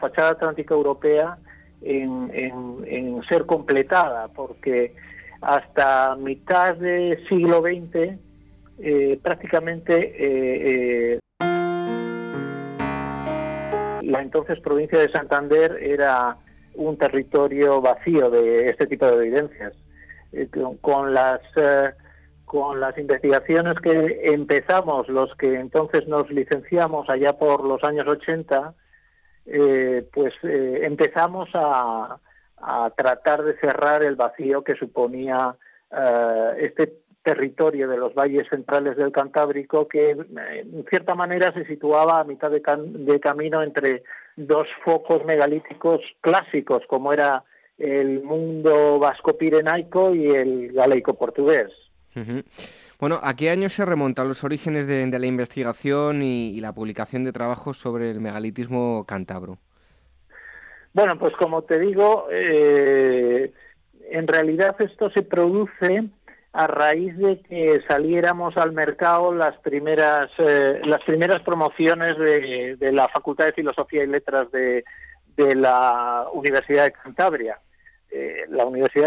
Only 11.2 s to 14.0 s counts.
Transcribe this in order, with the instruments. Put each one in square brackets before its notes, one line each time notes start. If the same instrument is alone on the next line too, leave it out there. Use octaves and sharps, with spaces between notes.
[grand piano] F3 [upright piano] F4
[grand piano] A#3
C#3
C#2
D#4
G#4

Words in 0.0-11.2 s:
fachada atlántica europea en, ser completada, porque hasta mitad del siglo XX eh, prácticamente